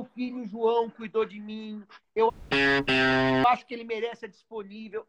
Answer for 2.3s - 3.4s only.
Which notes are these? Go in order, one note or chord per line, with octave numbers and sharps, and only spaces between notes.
C#3
C3